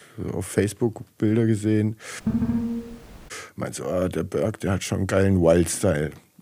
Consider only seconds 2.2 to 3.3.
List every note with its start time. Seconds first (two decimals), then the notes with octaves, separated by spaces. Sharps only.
2.27 A3
2.34 A#3
2.42 A3
2.49 A#3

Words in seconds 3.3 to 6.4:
meint so, ah, der Berg, der hat schon einen geilen Wild-Style.